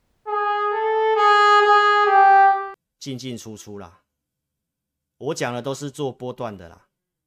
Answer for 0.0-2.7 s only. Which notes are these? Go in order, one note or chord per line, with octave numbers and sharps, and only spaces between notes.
G#4
A4
G#4
G#4
G4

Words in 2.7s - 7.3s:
进进出出啦，我讲的都是做波段的啦，